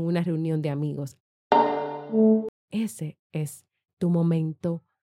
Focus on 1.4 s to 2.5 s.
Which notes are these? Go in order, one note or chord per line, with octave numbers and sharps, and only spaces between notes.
D3 A#5
A3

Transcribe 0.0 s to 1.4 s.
una reunión de amigos.